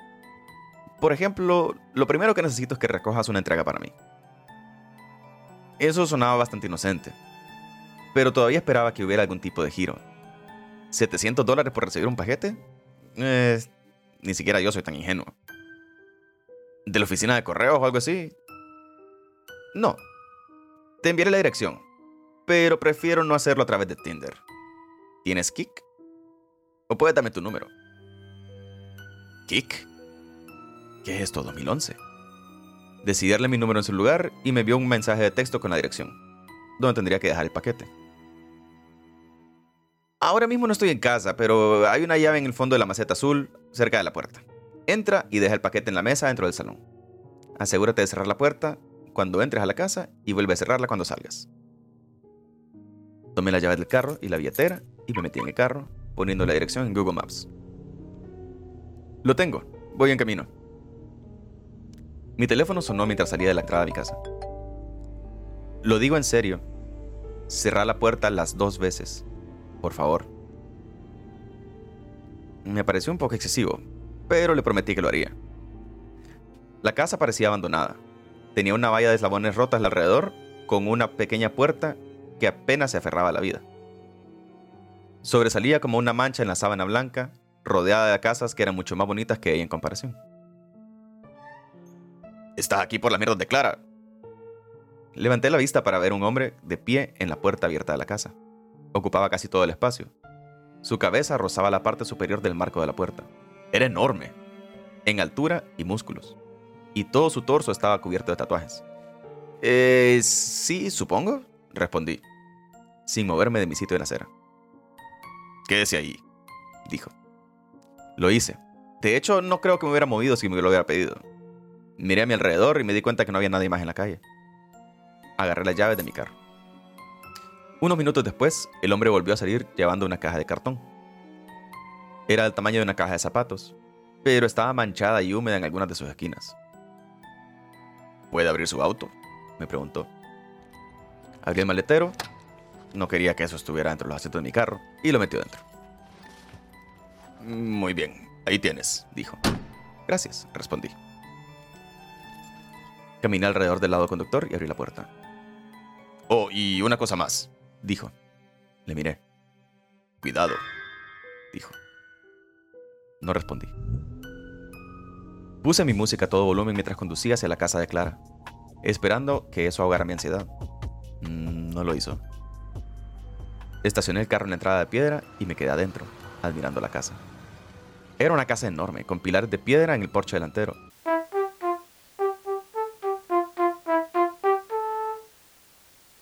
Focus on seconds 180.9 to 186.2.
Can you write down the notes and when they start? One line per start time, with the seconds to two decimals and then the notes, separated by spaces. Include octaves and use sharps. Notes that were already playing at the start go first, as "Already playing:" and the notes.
181.06 E4
181.34 G4
181.63 F4
182.19 G4
182.46 G4
182.75 A4
183.03 G4
183.30 F4
183.58 F4
183.88 E4
184.15 F4
184.44 G4
184.71 A4